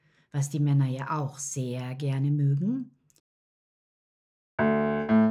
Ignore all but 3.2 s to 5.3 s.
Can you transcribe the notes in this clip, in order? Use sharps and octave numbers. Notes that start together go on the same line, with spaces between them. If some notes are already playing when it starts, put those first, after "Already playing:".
D2
A2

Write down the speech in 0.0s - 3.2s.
was die Männer ja auch sehr gerne mögen.